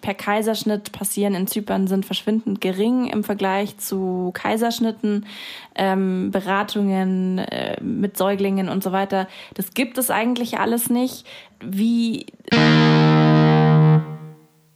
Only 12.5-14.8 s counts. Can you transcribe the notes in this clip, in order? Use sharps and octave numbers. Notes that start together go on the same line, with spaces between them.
D#3 A#3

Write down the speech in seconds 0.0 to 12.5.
per Kaiserschnitt passieren in Zypern, sind verschwindend gering im Vergleich zu Kaiserschnitten, ähm, Beratungen äh, mit Säuglingen und so weiter. Das gibt es eigentlich alles nicht. Wie